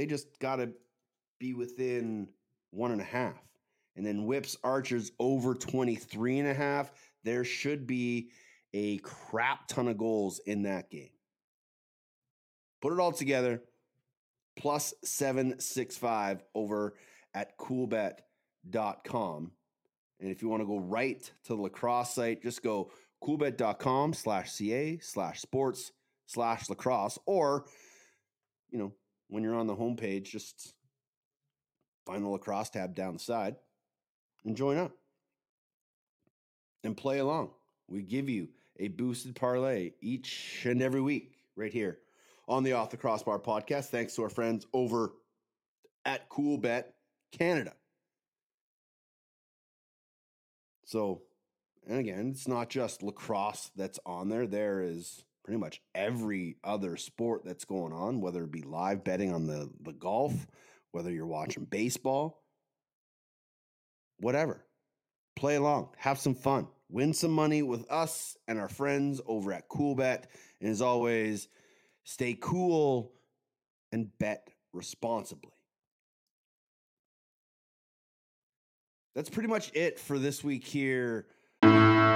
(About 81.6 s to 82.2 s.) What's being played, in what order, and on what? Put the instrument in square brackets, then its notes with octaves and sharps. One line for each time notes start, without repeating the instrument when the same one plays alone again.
[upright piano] A2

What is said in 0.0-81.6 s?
They just got to be within one and a half. And then whips archers over 23 and a half. There should be a crap ton of goals in that game. Put it all together plus 765 over at coolbet.com. And if you want to go right to the lacrosse site, just go coolbet.com slash CA slash sports slash lacrosse. Or, you know, when you're on the homepage, just find the lacrosse tab down the side and join up and play along. We give you a boosted parlay each and every week right here on the Off the Crossbar podcast. Thanks to our friends over at Coolbet Canada. So, and again, it's not just lacrosse that's on there. There is pretty much every other sport that's going on, whether it be live betting on the, the golf, whether you're watching baseball, whatever. Play along, have some fun, win some money with us and our friends over at Coolbet. And as always, stay cool and bet responsibly. That's pretty much it for this week here